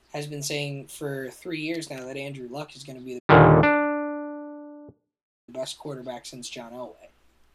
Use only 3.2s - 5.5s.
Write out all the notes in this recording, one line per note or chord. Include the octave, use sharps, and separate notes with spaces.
D#2 A#2 D3 D#3 G3
D4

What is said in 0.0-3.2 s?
has been saying for three years now that Andrew Luck is going to be the